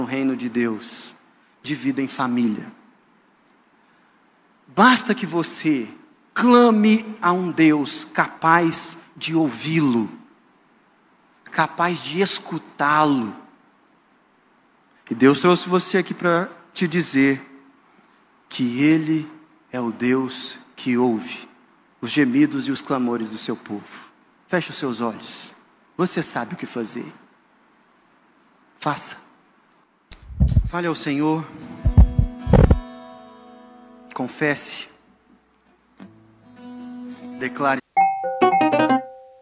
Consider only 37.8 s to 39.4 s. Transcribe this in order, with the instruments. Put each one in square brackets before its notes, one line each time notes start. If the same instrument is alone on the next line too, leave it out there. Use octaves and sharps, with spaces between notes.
[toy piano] G5 A#5
C5
[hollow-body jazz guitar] F#4
[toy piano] G5 A#5
[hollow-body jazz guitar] D#4
D4
[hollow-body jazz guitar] D#4 [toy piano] C5
[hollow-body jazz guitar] C4